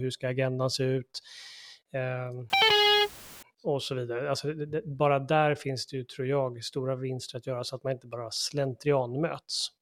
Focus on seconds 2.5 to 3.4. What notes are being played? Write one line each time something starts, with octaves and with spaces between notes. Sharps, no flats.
G5
A4
G#4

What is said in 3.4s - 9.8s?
och så vidare. Alltså, det, bara där finns det ju, tror jag, stora vinster att göra så att man inte bara slentrian möts.